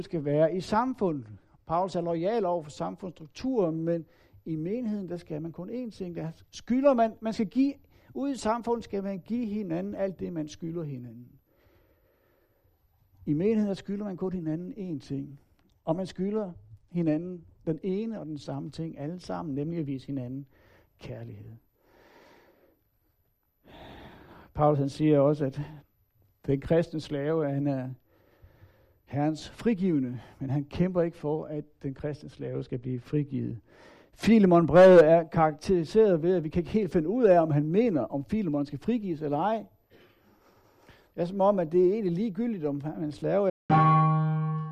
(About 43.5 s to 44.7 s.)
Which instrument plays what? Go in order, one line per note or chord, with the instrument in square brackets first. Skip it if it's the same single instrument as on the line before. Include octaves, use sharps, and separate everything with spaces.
[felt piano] D#3 G5 C#6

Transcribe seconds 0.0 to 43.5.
skal være i samfundet. Paulus er lojal over for samfundsstrukturen, men i menigheden, der skal man kun én ting. Der skylder man, man skal give, ud i samfundet skal man give hinanden alt det, man skylder hinanden. I menigheden, skylder man kun hinanden én ting. Og man skylder hinanden den ene og den samme ting, alle sammen, nemlig at vise hinanden kærlighed. Paulus han siger også, at den kristne slave, han er herrens frigivende, men han kæmper ikke for, at den kristne slave skal blive frigivet. Filemon brevet er karakteriseret ved, at vi kan ikke helt finde ud af, om han mener, om Filemon skal frigives eller ej. Det er som om, at det er egentlig ligegyldigt, om han er en slave